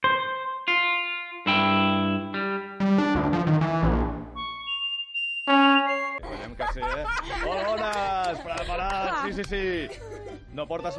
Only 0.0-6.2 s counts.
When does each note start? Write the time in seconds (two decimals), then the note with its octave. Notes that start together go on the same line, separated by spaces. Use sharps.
0.04 C5
0.68 F4
1.46 G2 E4 G5
2.34 G3
2.80 G3
2.98 D4
3.15 D2
3.33 F3
3.47 D#3
3.61 E3
3.83 A#1
4.35 C#6
4.67 F7
5.15 F7
5.48 C#4
5.86 C#5 C7